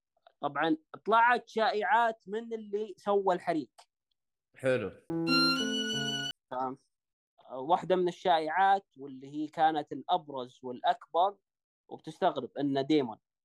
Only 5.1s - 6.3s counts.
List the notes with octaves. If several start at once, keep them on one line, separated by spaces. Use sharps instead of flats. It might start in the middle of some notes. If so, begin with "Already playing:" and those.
Already playing: E3
C4 F6
A3 F#6
C#3